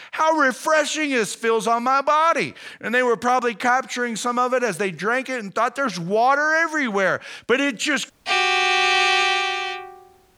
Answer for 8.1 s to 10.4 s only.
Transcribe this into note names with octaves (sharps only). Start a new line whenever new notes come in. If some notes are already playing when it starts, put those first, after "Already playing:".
F#4 G4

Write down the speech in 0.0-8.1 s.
How refreshing this feels on my body. And they were probably capturing some of it as they drank it and thought there's water everywhere. But it just